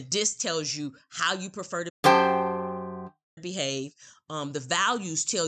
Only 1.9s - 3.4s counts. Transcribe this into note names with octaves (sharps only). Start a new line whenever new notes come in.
F#2 G4 C5 G5 A5